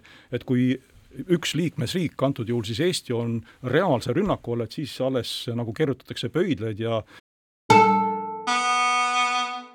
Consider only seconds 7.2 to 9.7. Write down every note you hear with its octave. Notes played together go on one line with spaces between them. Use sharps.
A4
B3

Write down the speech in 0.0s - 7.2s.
et kui üks liikmesriik, antud juhul siis Eesti, on reaalse rünnaku all, et siis alles nagu kerutatakse pöidlaid ja